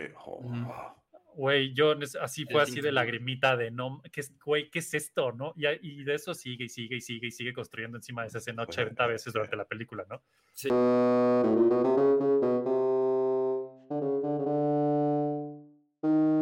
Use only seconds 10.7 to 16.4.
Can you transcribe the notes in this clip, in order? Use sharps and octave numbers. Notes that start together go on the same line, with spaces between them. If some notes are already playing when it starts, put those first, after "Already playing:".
Already playing: B2
A2
A#2
B2
C3
C#3
C#3
B2
C3
D3
C#3
D3
C#3
D3
D#3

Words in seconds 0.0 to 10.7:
Oh. Güey, yo así fue así de lagrimita de no, ¿qué es, güey, ¿qué es esto? ¿No? Y, y de eso sigue y sigue y sigue y sigue construyendo encima de esa escena 80 veces durante la película, ¿no? Sí.